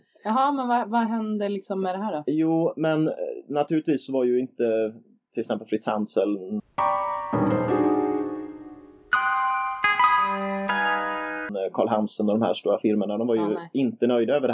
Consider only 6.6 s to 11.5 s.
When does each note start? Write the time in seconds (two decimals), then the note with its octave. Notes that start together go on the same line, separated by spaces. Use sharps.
6.78 D5 G5 A#5 B5 C#6 D6
7.33 E1 G2 D#3 C#4
7.50 B1 C5
7.68 D4 D#4 F#4 G#4
9.13 G5 C6 D#6 F#6
9.84 G#4
9.99 B5 D#6
10.18 G3
10.69 D#4 B4 F5 G#5